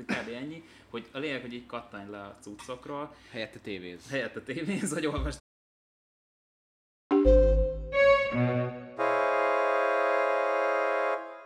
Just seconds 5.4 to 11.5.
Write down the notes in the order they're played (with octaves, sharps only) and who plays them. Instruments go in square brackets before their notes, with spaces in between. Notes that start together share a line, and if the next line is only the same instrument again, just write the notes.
[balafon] D4 G4
[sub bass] G#1 [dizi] C5
[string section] C#5
B2
[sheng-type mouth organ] E4 G#4 C5 C#5 D#5 F5